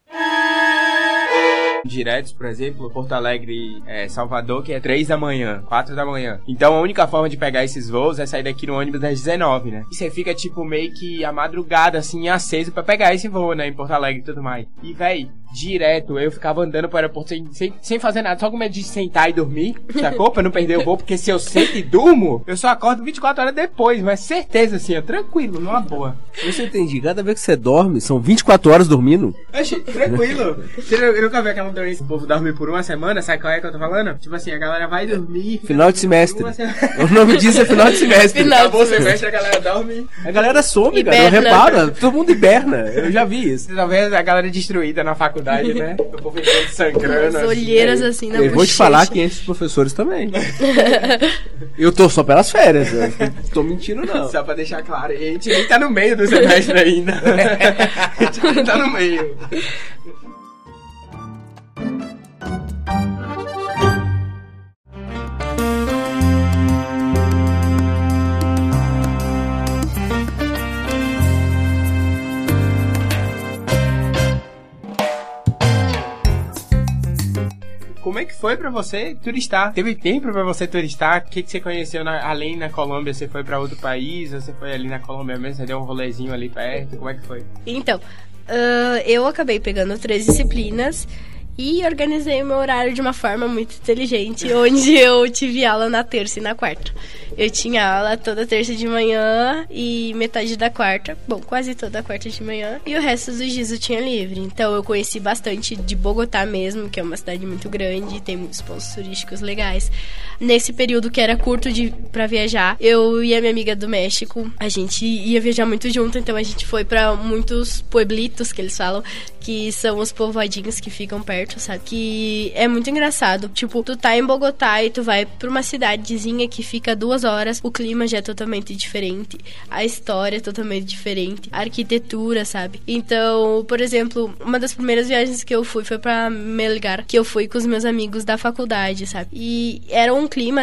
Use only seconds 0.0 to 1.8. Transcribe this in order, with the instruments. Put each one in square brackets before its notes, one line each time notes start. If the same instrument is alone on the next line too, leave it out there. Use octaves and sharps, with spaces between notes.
[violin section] D#4 E4 A5 G#6
E4 A#4 B4 D5 G#5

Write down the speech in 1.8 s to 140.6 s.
diretos, por exemplo, Porto Alegre, é, Salvador, que é 3 da manhã, 4 da manhã. Então a única forma de pegar esses voos é sair daqui no ônibus das 19, né? E você fica, tipo, meio que a madrugada, assim, aceso pra pegar esse voo, né, em Porto Alegre e tudo mais. E, véi, direto, eu ficava andando pro aeroporto sem, sem, sem fazer nada, só com medo de sentar e dormir, sacou? pra não perder o voo, porque se eu sento e durmo, eu só acordo 24 horas depois, mas certeza, assim, ó, tranquilo, numa boa. Eu entendi. Cada vez que você dorme, são 24 horas dormindo. Oxi, tranquilo. Você não- eu nunca vi aquela doença. O povo dorme por uma semana, sabe qual é que eu tô falando? Tipo assim, a galera vai dormir. Final de semestre. O nome disso é final de semestre. Final Acabou o semestre, a galera dorme. A galera some, cara. Hiberna. Eu reparo. Todo mundo hiberna. Eu já vi isso. Talvez a galera destruída na faculdade, né? O povo sangrando. As assim, olheiras aí. assim na Eu vou te bochecha. falar que entre os professores também. Eu tô só pelas férias. Tô mentindo, não. Só pra deixar claro, a gente nem tá no meio do semestre ainda. tá no meio. Como é que foi pra você turistar? Teve tempo pra você turistar? O que, que você conheceu na- além na Colômbia? Você foi pra outro país? Você foi ali na Colômbia mesmo? Você deu um rolezinho ali perto? Como é que foi? Então, ah, eu acabei pegando três disciplinas e organizei o meu horário de uma forma muito inteligente, onde eu tive aula na terça e na quarta. Eu tinha aula toda terça de manhã e metade da quarta, bom, quase toda a quarta de manhã, e o resto dos dias eu tinha livre. Então eu conheci bastante de Bogotá mesmo, que é uma cidade muito grande, tem muitos pontos turísticos legais. Nesse período que era curto de para viajar, eu e a minha amiga do México, a gente ia viajar muito junto, então a gente foi pra muitos pueblitos que eles falam, que são os povoadinhos que ficam perto, sabe? Que é muito engraçado. Tipo, tu tá em Bogotá e tu vai pra uma cidadezinha que fica duas horas, o clima já é totalmente diferente, a história é totalmente diferente, a arquitetura, sabe? Então, por exemplo, uma das primeiras viagens que eu fui foi pra Melgar, que eu fui com os meus amigos da faculdade, sabe? E era um clima